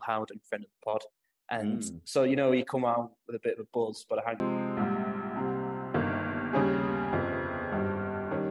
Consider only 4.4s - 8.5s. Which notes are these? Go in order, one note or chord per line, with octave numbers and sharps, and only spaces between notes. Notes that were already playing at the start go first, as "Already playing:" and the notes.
Already playing: C3 F3 G#3 C4
A#1 G#2 G3
C2 C3 G3 C4
G1 G2 D#3 A#3
D#2 C#3 G3 C#4 G#4
G1 F2 C#3
G#1 G2 G3
D#3 G3 C#4